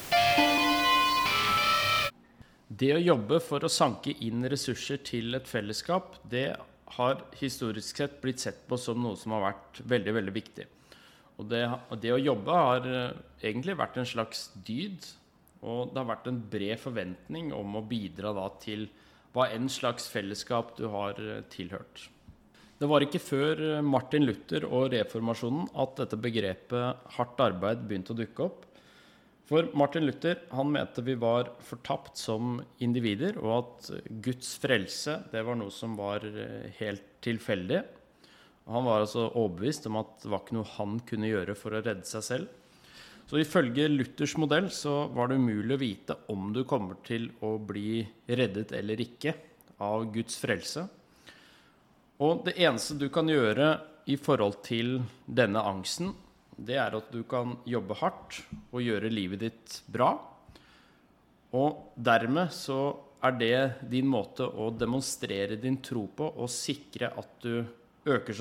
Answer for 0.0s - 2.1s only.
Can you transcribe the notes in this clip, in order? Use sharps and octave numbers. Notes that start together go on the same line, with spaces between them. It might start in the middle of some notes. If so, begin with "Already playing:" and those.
D5 F5 G#5
D4 B4
C6
G#3 D5 E6
D5 D#5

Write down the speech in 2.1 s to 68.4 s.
Det å jobbe for å sanke inn ressurser til et fellesskap, det har historisk sett blitt sett på som noe som har vært veldig, veldig viktig. Og det, det å jobbe har eh, egentlig vært en slags dyd og det har vært en bred forventning om å bidra da til hva enn slags fellesskap du har eh, tilhørt. Det var ikke før eh, Martin Luther og reformasjonen at dette begrepet hardt arbeid begynte å dukke opp. For Martin Luther han mente vi var fortapt som individer, og at Guds frelse det var noe som var eh, helt tilfeldig. Han var altså overbevist om at det var ikke noe han kunne gjøre for å redde seg selv. Så ifølge Luthers modell så var det umulig å vite om du kommer til å bli reddet eller ikke av Guds frelse. Og det eneste du kan gjøre i forhold til denne angsten, det er at du kan jobbe hardt og gjøre livet ditt bra. Og dermed så er det din måte å demonstrere din tro på og sikre at du øker